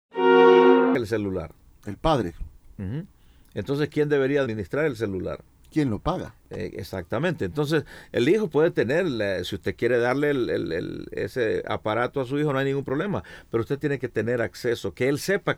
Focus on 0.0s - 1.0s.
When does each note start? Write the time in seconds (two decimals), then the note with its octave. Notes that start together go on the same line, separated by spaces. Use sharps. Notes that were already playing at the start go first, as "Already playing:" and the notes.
0.16 F3 C4 F#4 A#4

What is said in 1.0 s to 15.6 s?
el celular? El padre. Entonces, ¿quién debería administrar el celular? ¿Quién lo paga? Eh, exactamente. Entonces, el hijo puede tener, si usted quiere darle el- el- ese aparato a su hijo, no hay ningún problema. Pero usted tiene que tener acceso, que él sepa